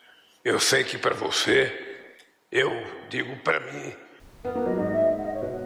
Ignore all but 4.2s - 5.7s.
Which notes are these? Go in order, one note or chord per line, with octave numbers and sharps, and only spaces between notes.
B3 A#4
A#3 B4
F#3 D#5
G#2 D#5
E5
F#5
D#5
C#5
B2 B4